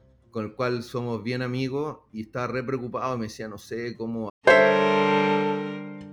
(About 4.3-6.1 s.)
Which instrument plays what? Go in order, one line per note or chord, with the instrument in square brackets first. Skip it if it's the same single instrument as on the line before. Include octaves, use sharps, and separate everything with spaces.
[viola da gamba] D3 G3 A#4 [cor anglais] A4 [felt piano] C5 [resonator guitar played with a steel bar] C#5 E5